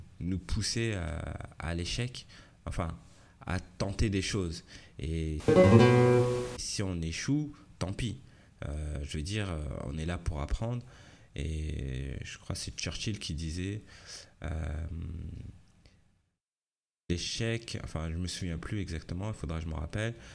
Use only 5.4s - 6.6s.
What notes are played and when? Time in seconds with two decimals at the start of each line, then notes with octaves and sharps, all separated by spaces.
5.48 D#3
5.56 F#3
5.64 G2
5.71 A#2
5.79 B2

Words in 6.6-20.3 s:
si on échoue, tant pis. Euh, je veux dire, euh, on est là pour apprendre. Et je crois que c'est Churchill qui disait euh, l'échec, enfin je me souviens plus exactement, il faudra que je me rappelle,